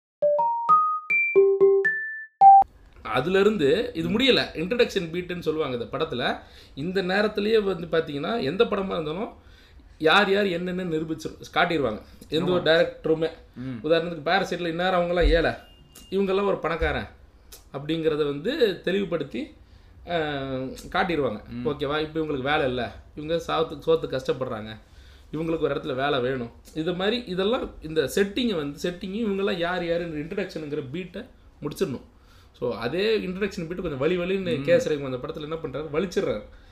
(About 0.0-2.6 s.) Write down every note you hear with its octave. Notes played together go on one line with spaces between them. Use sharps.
D5
A#5
D#6
D7
G4
G4
A6
G5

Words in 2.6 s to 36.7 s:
அதுலேருந்து இது முடியல. இன்ட்ரடக்ஷன் பீட்டுன்னு சொல்லுவாங்க இந்த படத்தில். இந்த நேரத்திலேயே வந்து பார்த்தீங்கன்னா எந்த படமாக இருந்தாலும் யார் யார் என்னென்ன நிரூபிச்சு காட்டிடுவாங்க எந்த ஒரு டேரக்டருமே உதாரணத்துக்கு பேரசைட்டில் இந்நேரம் அவங்களாம் ஏழை. இவங்கெல்லாம் ஒரு பணக்காரன் அப்படிங்கிறத வந்து தெளிவுபடுத்தி காட்டிடுவாங்க ஓகேவா? இப்போ இவங்களுக்கு வேலை இல்லை. இவங்க சாத்து சோத்து கஷ்டப்படுறாங்க. இவங்களுக்கு ஒரு இடத்துல வேலை வேணும். இது மாதிரி இதெல்லாம் இந்த செட்டிங்கை வந்து செட்டிங்கும் இவங்கெல்லாம் யார் யார் இன்ட்ரடக்ஷனுங்கிற பீட்டை முடிச்சிடணும். ஸோ அதே இன்ட்ரடக்ஷன் பீட்டு கொஞ்சம் வலி வலின்னு கேசரிங்க அந்த படத்தில் என்ன பண்ணுறாரு வலிச்சிடுறாரு.